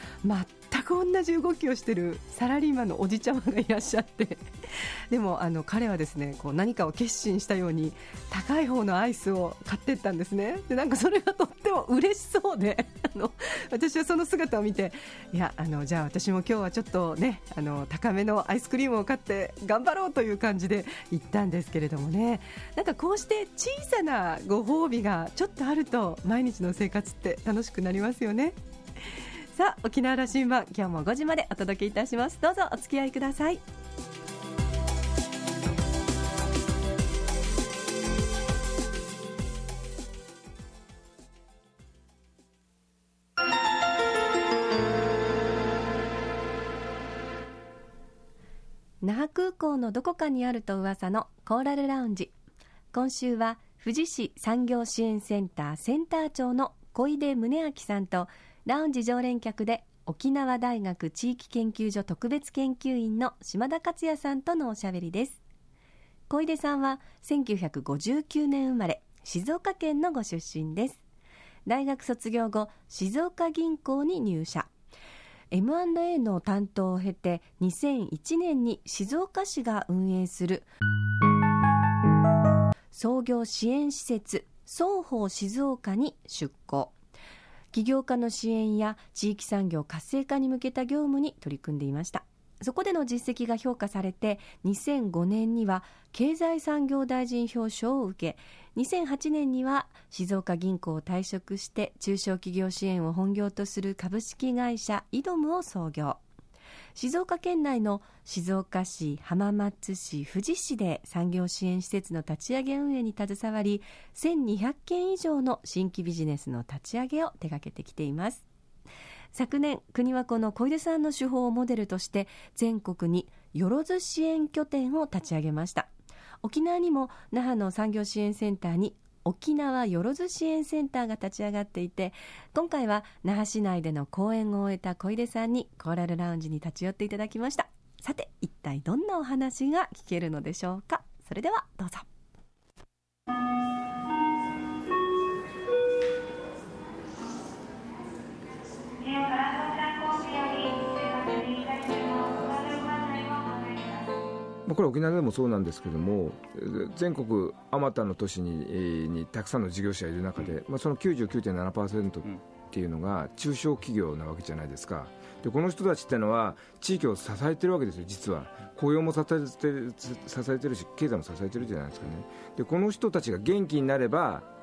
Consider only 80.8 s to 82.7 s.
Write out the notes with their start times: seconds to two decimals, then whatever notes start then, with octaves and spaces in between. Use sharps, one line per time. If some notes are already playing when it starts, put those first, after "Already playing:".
80.81 G#2 F#6
81.21 D#3 G#3 C#6
81.42 A5
81.62 G#2 G#5
81.83 A5
82.04 D#3 G#3
82.24 E5
82.44 G#2 D#5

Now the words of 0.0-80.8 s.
全く同じ動きをしてるサラリーマンのおじちゃまがいらっしゃってでもあの彼はですねこう何かを決心したように高い方のアイスを買っていったんですね。でなんかそれがとっても嬉しそうで あの私はその姿を見ていやあのじゃあ私も今日はちょっとねあの高めのアイスクリームを買って頑張ろうという感じで行ったんですけれどもね。なんかこうして小さなご褒美がちょっとあると毎日の生活って楽しくなりますよね。さあ沖縄羅針盤今日も5時までお届けいたします。どうぞお付き合いください。那覇空港のどこかにあると噂のコーラルラウンジ。今週は富士市産業支援センターセンター長の小出宗明さんとラウンジ常連客で沖縄大学地域研究所特別研究員の島田克也さんとのおしゃべりです。小出さんは1959年生まれ静岡県のご出身です。大学卒業後静岡銀行に入社。M&A の担当を経て2001年に静岡市が運営する